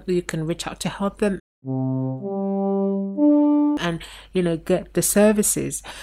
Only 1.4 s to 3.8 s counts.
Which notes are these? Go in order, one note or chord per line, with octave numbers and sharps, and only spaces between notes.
C3
G3
D4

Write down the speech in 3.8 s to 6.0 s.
and, you know, get the services.